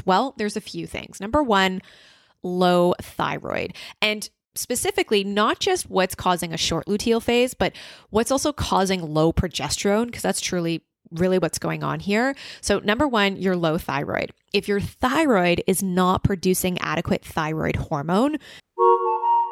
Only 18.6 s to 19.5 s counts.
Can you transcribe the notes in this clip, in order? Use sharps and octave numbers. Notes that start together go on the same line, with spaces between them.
F#4 A#4 A#5 C#6
A5
A#5